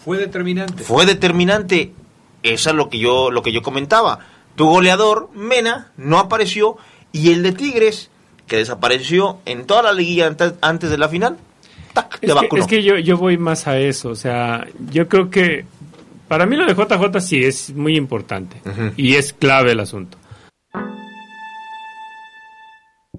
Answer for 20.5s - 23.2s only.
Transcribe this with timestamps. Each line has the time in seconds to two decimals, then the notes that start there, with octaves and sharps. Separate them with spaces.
20.75 F#3 G#3 B3 A5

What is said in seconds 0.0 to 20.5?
Fue determinante. Fue determinante. Eso es lo que yo lo que yo comentaba. Tu goleador Mena no apareció y el de Tigres que desapareció en toda la liguilla antes, de la final. tac, te Es que, es que yo, yo voy más a eso, o sea, yo creo que para mí lo de JJ sí es muy importante y es clave el asunto.